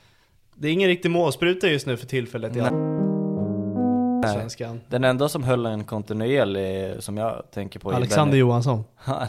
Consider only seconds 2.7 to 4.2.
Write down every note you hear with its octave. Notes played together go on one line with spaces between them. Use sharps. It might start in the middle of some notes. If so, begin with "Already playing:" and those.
Already playing: D#3 C4
G3
G#2
B3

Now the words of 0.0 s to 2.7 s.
Det är ingen riktig målspruta just nu för tillfället i Nej.